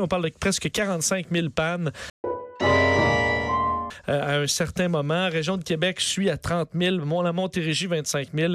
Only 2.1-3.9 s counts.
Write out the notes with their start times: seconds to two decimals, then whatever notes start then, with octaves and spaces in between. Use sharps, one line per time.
2.24 B4
2.61 F#2 C3 G#3 A#4 D5 F5 B5
2.95 E1 A1 A#3
3.48 C6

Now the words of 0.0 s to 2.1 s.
On parle de presque 45 000 pannes